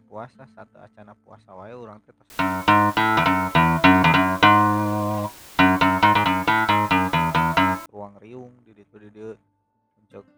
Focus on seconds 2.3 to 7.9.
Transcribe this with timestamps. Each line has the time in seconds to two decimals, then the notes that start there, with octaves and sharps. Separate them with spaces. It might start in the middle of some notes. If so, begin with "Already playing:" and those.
2.39 F#2
2.68 G#2
2.97 A2
3.17 E2
3.26 F#2
3.55 E2
3.84 F#2
4.04 E2
4.14 F#2
4.43 G#2
5.59 F#2
5.81 F#2
6.03 G#2
6.15 G#2
6.26 F#2
6.47 A2
6.69 G#2
6.91 F#2
7.13 E2
7.35 E2
7.57 F#2